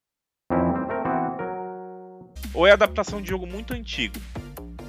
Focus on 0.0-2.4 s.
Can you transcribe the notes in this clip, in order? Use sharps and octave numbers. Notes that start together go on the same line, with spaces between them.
F2 D#3 E3 C4 C#4 E4
G3 C4
A3 C4 A#4
E3 B3 C4 F#4
F#3 A#4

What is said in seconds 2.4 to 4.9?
ou é adaptação de jogo muito antigo.